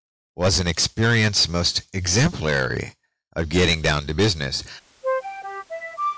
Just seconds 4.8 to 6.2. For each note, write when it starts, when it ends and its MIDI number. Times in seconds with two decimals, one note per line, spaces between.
5.04 5.18 72
5.22 5.40 79
5.43 5.60 67
5.70 5.93 76
5.98 6.15 86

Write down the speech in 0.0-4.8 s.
was an experience most exemplary of getting down to business.